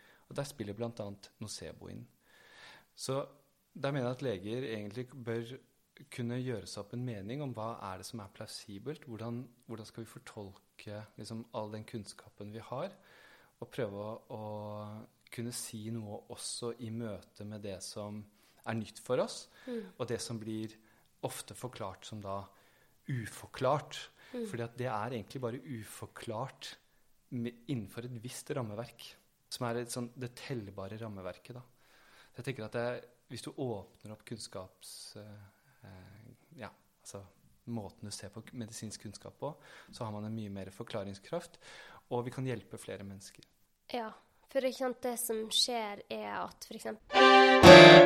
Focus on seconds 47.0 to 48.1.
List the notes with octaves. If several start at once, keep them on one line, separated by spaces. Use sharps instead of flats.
C4 G4 D5
D#3 F3 F#3 D4 F4 C#5 E5 D7